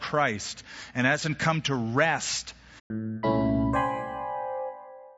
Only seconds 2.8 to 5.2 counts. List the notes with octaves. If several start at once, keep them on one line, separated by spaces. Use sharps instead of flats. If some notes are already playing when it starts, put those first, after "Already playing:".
A2
C2 A#2 A3 C#4 E4 B5
C5 D5 G5 G#5 B5 C6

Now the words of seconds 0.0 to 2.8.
Christ and hasn't come to rest